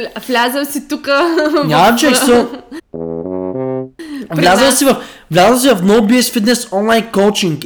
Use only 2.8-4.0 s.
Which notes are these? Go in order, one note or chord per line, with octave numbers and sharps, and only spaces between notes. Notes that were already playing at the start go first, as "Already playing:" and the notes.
E2
F#2
C3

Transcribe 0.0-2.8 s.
Влязал си тук. Няма човек, са...